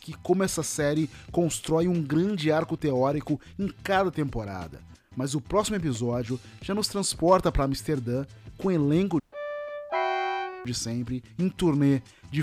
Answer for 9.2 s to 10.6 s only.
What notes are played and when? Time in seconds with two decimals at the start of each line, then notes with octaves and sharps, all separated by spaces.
9.34 D5
9.92 F#4 E5 G5 B5 C7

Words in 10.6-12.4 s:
de sempre, em turnê, de